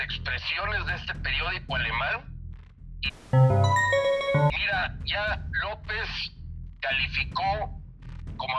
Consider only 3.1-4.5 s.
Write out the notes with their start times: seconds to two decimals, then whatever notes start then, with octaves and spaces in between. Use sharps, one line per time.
3.33 C3
3.50 G2
3.64 B5
3.76 A#6
3.92 C#5
4.05 C#5
4.21 C#5
4.34 D3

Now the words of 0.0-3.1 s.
expresiones de este periódico alemán. Y